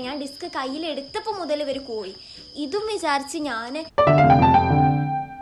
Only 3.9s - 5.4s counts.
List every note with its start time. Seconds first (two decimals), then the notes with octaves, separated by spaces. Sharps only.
3.98 D5
4.07 D3 E5
4.18 F5
4.23 F1
4.30 G5
4.39 F2 A5
4.54 F1 G5
4.70 D3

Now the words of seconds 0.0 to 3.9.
ഞാൻ ഡിസ്ക് കയ്യിലെടുത്തപ്പോൾ മുതൽ ഇവർ കൂവി. ഇതും വിചാരിച്ച് ഞാൻ